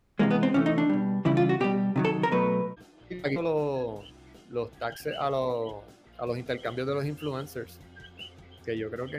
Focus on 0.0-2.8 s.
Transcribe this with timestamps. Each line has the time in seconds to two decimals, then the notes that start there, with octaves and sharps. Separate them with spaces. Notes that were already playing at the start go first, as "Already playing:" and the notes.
0.19 C3 E3 G#3 A#3
0.31 B3
0.43 C4
0.54 C3 E3 A3 C#4
0.66 D#4
0.78 D4
0.90 B2 G3
1.25 C#3 E3 G3 E4
1.37 F4
1.49 F#4
1.60 B2 G3 G4
1.96 C3 D#3 F#3
2.05 A4
2.23 A#4
2.31 B2 F#3 A3 B4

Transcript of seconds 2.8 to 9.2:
los, los taxes a los a los intercambios de los influencers. Que yo creo que.